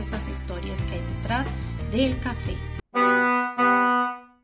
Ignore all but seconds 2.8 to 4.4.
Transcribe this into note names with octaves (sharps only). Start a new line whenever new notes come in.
B2 G3 B3
C3 G3 B3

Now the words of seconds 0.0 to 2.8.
esas historias que hay detrás del café,